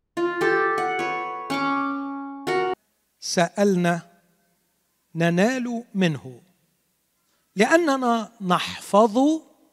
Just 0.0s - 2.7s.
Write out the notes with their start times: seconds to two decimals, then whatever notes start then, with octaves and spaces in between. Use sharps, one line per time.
0.17 F4
0.41 G4 A4
0.78 F#5
0.99 B4 C#5
1.50 C#4 C#6 D6
2.47 F#4 A#4 F#5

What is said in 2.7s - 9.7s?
سألنا ننال منه لأننا نحفظ